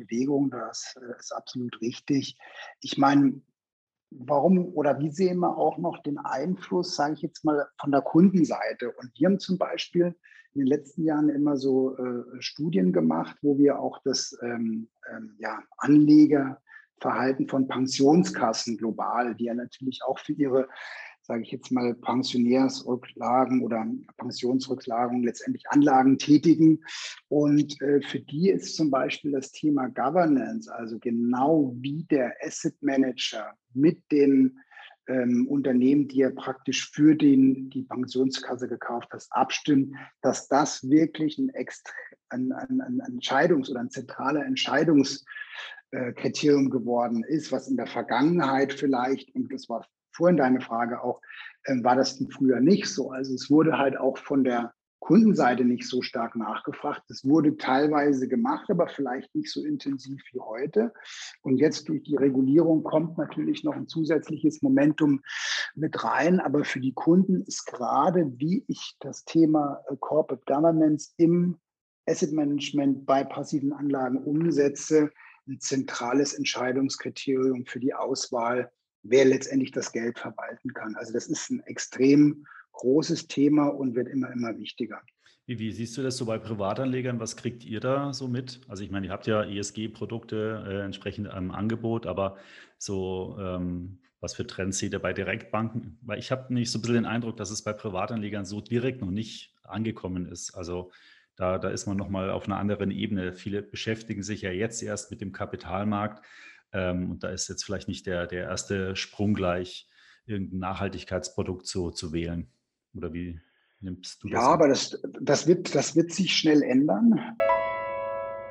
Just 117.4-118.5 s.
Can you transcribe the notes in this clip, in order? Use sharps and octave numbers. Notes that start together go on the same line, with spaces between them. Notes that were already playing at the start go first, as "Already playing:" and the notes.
Already playing: C#5 E5
B5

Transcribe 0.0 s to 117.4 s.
Bewegung, das äh, ist absolut richtig. Ich meine, warum oder wie sehen wir auch noch den Einfluss, sage ich jetzt mal, von der Kundenseite? Und wir haben zum Beispiel in den letzten Jahren immer so äh, Studien gemacht, wo wir auch das ähm, ähm, ja, Anlegerverhalten von Pensionskassen global, die ja natürlich auch für ihre sage ich jetzt mal, Pensionärsrücklagen oder Pensionsrücklagen, letztendlich Anlagen tätigen. Und äh, für die ist zum Beispiel das Thema Governance, also genau wie der Asset Manager mit den ähm, Unternehmen, die er praktisch für den, die Pensionskasse gekauft hat, abstimmt, dass das wirklich ein, Extra, ein, ein, ein Entscheidungs- oder ein zentraler Entscheidungskriterium geworden ist, was in der Vergangenheit vielleicht, und das war vorhin deine Frage auch, äh, war das früher nicht so. Also es wurde halt auch von der Kundenseite nicht so stark nachgefragt. Es wurde teilweise gemacht, aber vielleicht nicht so intensiv wie heute. Und jetzt durch die Regulierung kommt natürlich noch ein zusätzliches Momentum mit rein. Aber für die Kunden ist gerade, wie ich das Thema äh, Corporate Governance im Asset Management bei passiven Anlagen umsetze, ein zentrales Entscheidungskriterium für die Auswahl wer letztendlich das Geld verwalten kann. Also das ist ein extrem großes Thema und wird immer, immer wichtiger. Wie, wie, siehst du das so bei Privatanlegern? Was kriegt ihr da so mit? Also ich meine, ihr habt ja ESG-Produkte äh, entsprechend am Angebot, aber so ähm, was für Trends seht ihr bei Direktbanken? Weil ich habe nicht so ein bisschen den Eindruck, dass es bei Privatanlegern so direkt noch nicht angekommen ist. Also da, da ist man nochmal auf einer anderen Ebene. Viele beschäftigen sich ja jetzt erst mit dem Kapitalmarkt. Ähm, und da ist jetzt vielleicht nicht der, der erste Sprung gleich, irgendein Nachhaltigkeitsprodukt zu, zu wählen. Oder wie nimmst du das? Ja, aber das, das, wird, das wird sich schnell ändern.